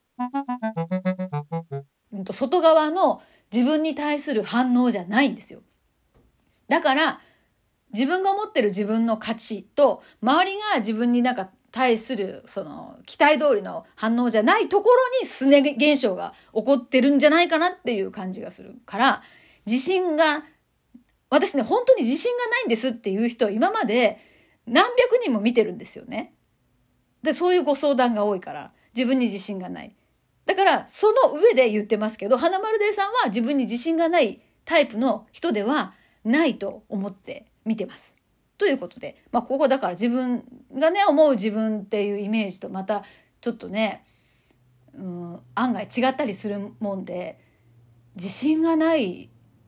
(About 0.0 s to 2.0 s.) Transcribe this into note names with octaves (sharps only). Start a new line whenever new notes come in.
B3
C#4
B3
A3
E3
F#3
F#3
F#3
D3
E3
C#3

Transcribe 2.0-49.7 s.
外側の自分に対する反応じゃないんですよ。だから、自分が思ってる自分の価値と、周りが自分になんか対する、その、期待通りの反応じゃないところにすね現象が起こってるんじゃないかなっていう感じがするから、自信が、私ね、本当に自信がないんですっていう人今まで何百人も見てるんですよね。で、そういうご相談が多いから、自分に自信がない。だから、その上で言ってますけど、花丸デーさんは自分に自信がないタイプの人ではないと思って見てます。ということで、まあ、ここだから自分がね、思う自分っていうイメージとまた、ちょっとね、うん、案外違ったりするもんで、自信がない